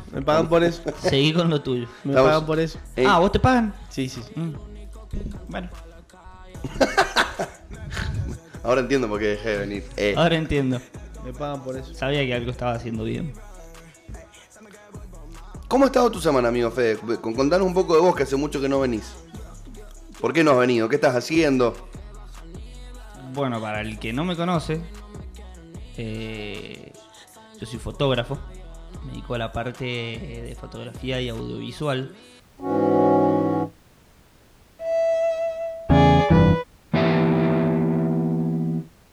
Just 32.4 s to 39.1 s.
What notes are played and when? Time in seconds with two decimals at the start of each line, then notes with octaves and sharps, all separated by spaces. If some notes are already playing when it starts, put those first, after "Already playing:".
32.60 G#2 E3 C#4 F#4
34.84 E5
35.90 E2 C#3 G#4 D5
36.30 F1 G2 E3 B4
36.93 E3 A#3 B3 E4 G4 E5